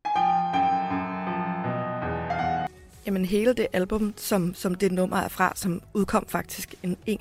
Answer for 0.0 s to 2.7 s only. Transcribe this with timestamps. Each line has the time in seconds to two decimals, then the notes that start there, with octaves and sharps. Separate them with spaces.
0.05 G#5
0.15 F3 G5
0.53 F#2 G5
0.90 F#2
1.27 F3
1.64 B2
2.02 E2
2.30 F5
2.39 E2 F#5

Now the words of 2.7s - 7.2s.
Jamen hele det album, som, som det nummer er fra, som udkom faktisk en, en